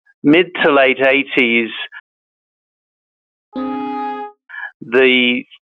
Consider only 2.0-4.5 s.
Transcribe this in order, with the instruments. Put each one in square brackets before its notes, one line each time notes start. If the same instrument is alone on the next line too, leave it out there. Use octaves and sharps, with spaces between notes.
[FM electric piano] C4 D4 [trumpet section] G#4